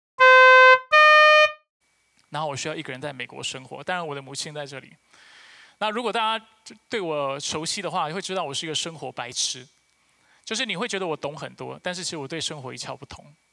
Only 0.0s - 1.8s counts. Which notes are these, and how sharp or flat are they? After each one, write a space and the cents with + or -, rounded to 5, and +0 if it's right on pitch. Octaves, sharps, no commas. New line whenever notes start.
C5 -30
D#5 -35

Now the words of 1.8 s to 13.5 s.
然后我需要一个人在美国生活。当然我的母亲在这里。那如果大家对我熟悉的话，会知道我是一个生活白痴，就是你会觉得我懂很多，但是其实我对生活一窍不通。